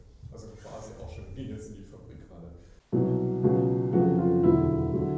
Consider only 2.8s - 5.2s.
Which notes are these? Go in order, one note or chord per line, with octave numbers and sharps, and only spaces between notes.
C2 B2 F#3
C#2 B2 F#3
F1 F2 C#3 F#3 F#4
F4
E1 D2 D3 F#3 E4
D3 F#3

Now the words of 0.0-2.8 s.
Also quasi auch schon wie jetzt in die Fabrikhalle.